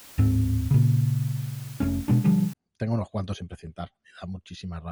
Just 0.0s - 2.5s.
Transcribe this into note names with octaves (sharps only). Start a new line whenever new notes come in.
D1 G#2 C4
A#2 C#3
F1 G2 A3 C#4
B2 G#3 D4
B2 D3 F3 G3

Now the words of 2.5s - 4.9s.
Tengo unos cuantos sin precintar, me da muchísima rabia.